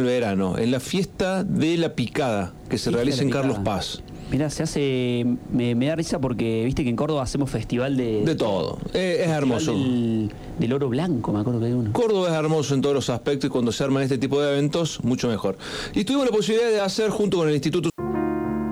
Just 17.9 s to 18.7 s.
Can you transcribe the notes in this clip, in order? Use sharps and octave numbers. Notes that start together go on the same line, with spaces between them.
D2 F4
F#4
D#4 F4
D2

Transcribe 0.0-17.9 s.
el verano, en la fiesta de la picada que se realiza en Carlos. Paz. Mira, se hace. Me, me da risa porque viste que en Córdoba hacemos festival de. De todo. Eh, es hermoso. Del, del oro blanco, me acuerdo que hay uno. Córdoba es hermoso en todos los aspectos y cuando se arman este tipo de eventos, mucho mejor. Y tuvimos la posibilidad de hacer junto con el Instituto